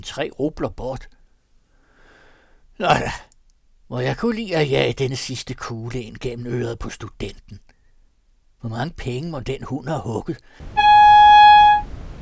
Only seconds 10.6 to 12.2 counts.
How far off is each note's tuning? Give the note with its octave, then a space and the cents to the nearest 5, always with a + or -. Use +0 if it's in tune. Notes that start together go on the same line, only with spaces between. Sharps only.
G#5 +10